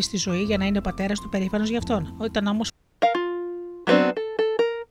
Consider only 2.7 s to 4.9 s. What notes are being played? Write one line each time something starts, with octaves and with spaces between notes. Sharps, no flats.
A#4 F5
F4
F#3 A3 B3 C4 D4
A4
A4
A#4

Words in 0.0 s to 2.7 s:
στη ζωή για να είναι ο πατέρας του περήφανος γι' αυτόν. Ήταν όμως